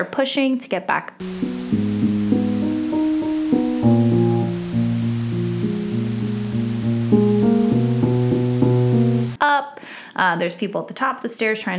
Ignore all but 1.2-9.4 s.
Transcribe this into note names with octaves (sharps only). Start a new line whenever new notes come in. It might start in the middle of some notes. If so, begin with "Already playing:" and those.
Already playing: F#3
B3
G#2
G#2
B3
D#4
D#4
D#4
B3
A#2
F3
F3
A#2
A#2
F3
G#3
A#2
G#3
A#2
A#2
G#3
A#3
B2
B2
B2
B2
A#3